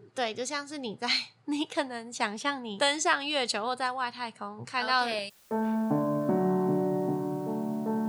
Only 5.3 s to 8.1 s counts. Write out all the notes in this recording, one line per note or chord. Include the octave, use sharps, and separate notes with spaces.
A3
D3
F#3
D3
D3
A3
A3